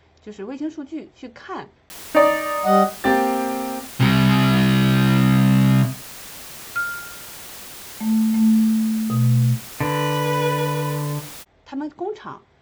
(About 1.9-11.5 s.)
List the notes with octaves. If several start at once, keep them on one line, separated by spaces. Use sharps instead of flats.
D#4 D5
G3 D#5 F#5
A#3 C4 G4 A6
C3 G3
F6
A3
A3
B2
D3 B4